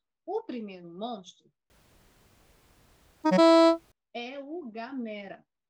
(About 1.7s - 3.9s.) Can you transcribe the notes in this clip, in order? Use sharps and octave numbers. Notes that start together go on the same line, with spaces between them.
D#4
F#3
E4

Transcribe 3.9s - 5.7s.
é o Gamera.